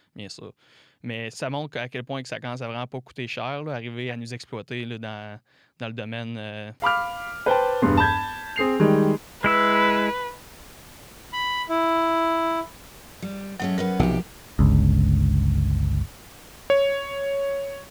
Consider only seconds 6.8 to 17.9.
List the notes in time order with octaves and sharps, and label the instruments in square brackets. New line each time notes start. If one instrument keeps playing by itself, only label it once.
[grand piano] F5 B5 D6 F6
B4 C5 G5 A5
E1 G2 B3 C6
A5 B5 G6 G#6
C4 G#4 C7 F7
D#3 G3 G#3
[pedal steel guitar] G#3 E4 E6 [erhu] B4
[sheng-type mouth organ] B5
E4
[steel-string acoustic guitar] G3
[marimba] F#3 [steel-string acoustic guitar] G#3 A3 C#4
[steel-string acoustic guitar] B3 C#4 B4 [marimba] A#4
[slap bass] B1 C3 [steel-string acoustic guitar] F3 G4
[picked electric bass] G1 C#2
[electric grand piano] C#5